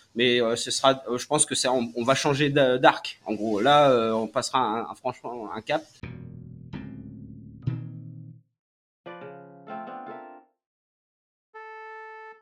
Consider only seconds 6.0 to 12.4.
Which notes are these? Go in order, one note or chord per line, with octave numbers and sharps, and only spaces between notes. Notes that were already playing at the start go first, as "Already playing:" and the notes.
E1 F#2 A#2
D1 C#2 A2 C4
A#2 D#3 E3 C4
F3 B4 D5
C#3
A3 C4 F4 A4
B3 C4 D4
F4 A4 A#4 E5
A4